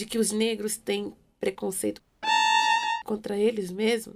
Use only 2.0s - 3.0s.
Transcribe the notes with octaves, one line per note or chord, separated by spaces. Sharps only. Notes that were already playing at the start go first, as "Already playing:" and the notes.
A5 A#5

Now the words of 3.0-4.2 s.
contra eles mesmos,